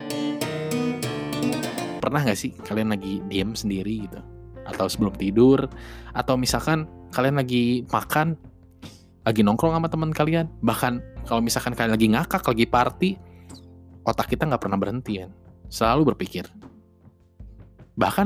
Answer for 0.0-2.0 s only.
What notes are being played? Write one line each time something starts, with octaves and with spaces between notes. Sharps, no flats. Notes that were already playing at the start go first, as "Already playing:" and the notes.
Already playing: D#2 D3
D4
F#2 D#3
B3
D2 D3
D4
B3
D#4
F2 D3 F4
F4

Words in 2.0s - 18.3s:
pernah nggak sih? Kalian lagi diem sendiri gitu. Atau sebelum tidur atau misalkan kalian lagi makan lagi nongkrong sama teman kalian. Bahkan kalau misalkan kalian lagi ngakak lagi party otak kita nggak pernah berhenti kan? Selalu berpikir. Bahkan